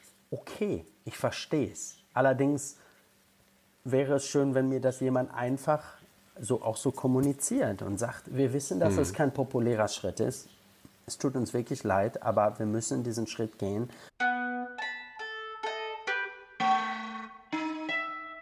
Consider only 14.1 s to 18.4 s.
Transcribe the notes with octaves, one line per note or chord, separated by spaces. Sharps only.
B3
A5 B5
A4
A4 D#5
G4 B4
A3
D#4
E5